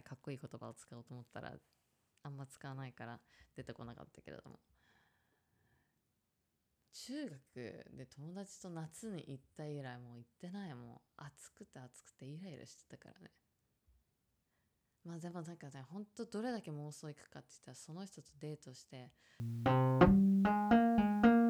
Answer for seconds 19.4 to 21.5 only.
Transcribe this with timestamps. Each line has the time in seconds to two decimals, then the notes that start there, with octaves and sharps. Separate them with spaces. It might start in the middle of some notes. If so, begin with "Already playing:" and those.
Already playing: A#2
19.66 C3
20.01 F3
20.06 G3
20.45 G#3
20.71 A#3
20.98 G#3
21.23 A#3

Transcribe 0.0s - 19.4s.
かっこいい言葉を使おうと思ったらあんま使わないから出てこなかったけれども。中学で友達と夏に行った以来もう行ってないもう暑くて暑くてイライラしてたからね。まあでもなんかねほんとどれだけ妄想行くかって言ったらその人とデートして